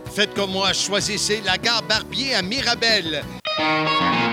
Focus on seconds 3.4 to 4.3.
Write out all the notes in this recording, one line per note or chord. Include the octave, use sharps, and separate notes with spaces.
D#5
D#3
C#5
F2
A#2